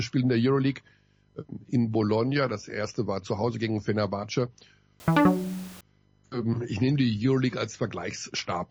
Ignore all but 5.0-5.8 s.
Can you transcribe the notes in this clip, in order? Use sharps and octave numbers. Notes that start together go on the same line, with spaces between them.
E3
D4
F#3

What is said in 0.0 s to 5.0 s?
Spiel in der Euroleague äh, in Bologna. Das erste war zu Hause gegen Fenerbahce.